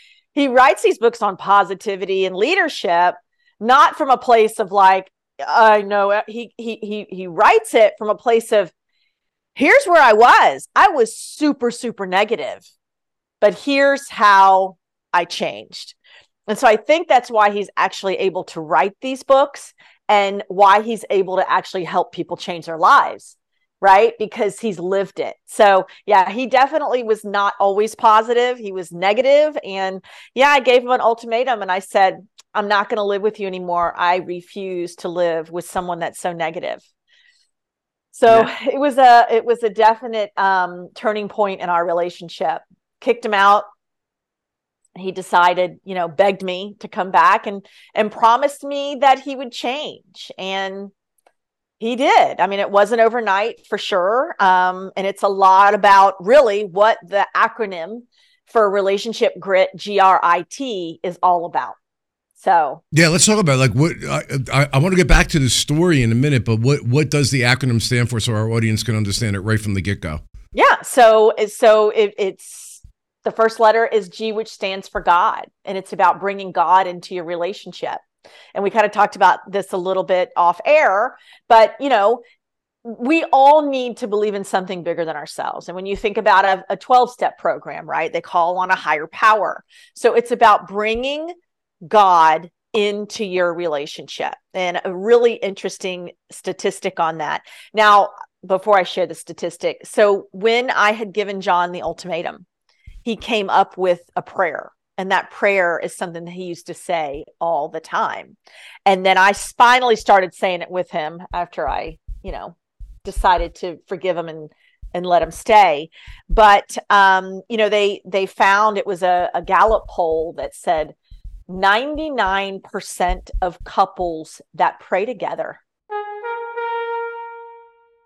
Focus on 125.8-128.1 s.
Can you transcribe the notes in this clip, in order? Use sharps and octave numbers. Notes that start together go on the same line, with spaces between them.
G#4
A#4
A#4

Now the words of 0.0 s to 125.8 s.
he writes these books on positivity and leadership, not from a place of like, I know uh, he he he he writes it from a place of here's where I was. I was super, super negative, but here's how I changed. And so I think that's why he's actually able to write these books and why he's able to actually help people change their lives, right? Because he's lived it. So, yeah, he definitely was not always positive. He was negative And yeah, I gave him an ultimatum and I said, I'm not going to live with you anymore. I refuse to live with someone that's so negative. So it was a it was a definite um, turning point in our relationship. Kicked him out, he decided you know begged me to come back and and promised me that he would change and he did. I mean it wasn't overnight for sure. Um, and it's a lot about really what the acronym for relationship grit grit is all about. So. Yeah, let's talk about like what I, I, I want to get back to the story in a minute, but what what does the acronym stand for so our audience can understand it right from the get go? yeah so so it, it's the first letter is g which stands for god and it's about bringing god into your relationship and we kind of talked about this a little bit off air but you know we all need to believe in something bigger than ourselves. And when you think about a, a 12 step program right they call on a higher power. So it's about bringing god into your relationship. And a really interesting statistic on that. Now before i share the statistic so when i had given jon the ultimatum he came up with a prayer and that prayer is something that he used to say all the time. And then i finally started saying it with him after i you know decided to forgive him and and let him stay. But um you know they they found it was a, a gallup poll that said 99% of couples that pray together